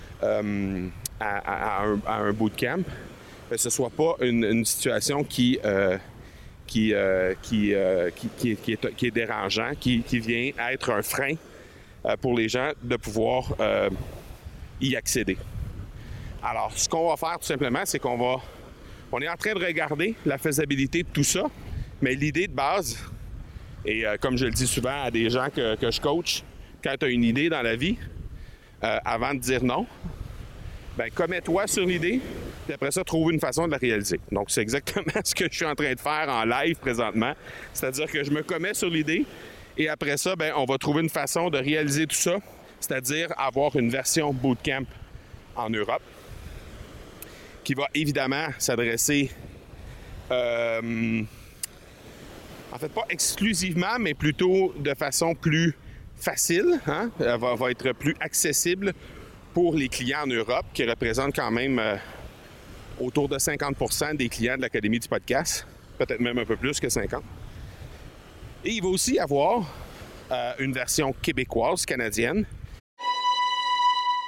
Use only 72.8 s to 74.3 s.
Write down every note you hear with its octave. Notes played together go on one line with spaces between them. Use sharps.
B5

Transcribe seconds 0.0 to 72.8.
à, à, un, bootcamp, que ce soit pas une, situation qui, euh, qui, euh, euh, qui, qui, qui, est, qui, est, dérangeant, qui, vient être un frein pour les gens de pouvoir y accéder. Alors, ce qu'on va faire tout simplement, c'est qu'on va. On est en train de regarder la faisabilité de tout ça, mais l'idée de base, et comme je le dis souvent à des gens que, que je coach, quand tu as une idée dans la vie, avant de dire non, ben commets-toi sur l'idée, puis après ça, trouve une façon de la réaliser. Donc, c'est exactement ce que je suis en train de faire en live présentement. C'est-à-dire que je me commets sur l'idée, et après ça, ben, on va trouver une façon de réaliser tout ça, c'est-à-dire avoir une version bootcamp en Europe, qui va évidemment s'adresser, euh, en fait, pas exclusivement, mais plutôt de façon plus facile, hein? Elle va, être plus accessible pour les clients en Europe, qui représentent quand même euh, autour de 50% des clients de l'Académie du podcast, peut-être même un peu plus que 50. Et il va aussi y avoir euh, une version québécoise, canadienne,